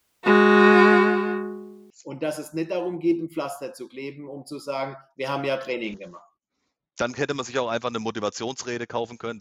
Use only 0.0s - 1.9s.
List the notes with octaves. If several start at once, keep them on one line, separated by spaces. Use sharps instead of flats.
G#3 F#4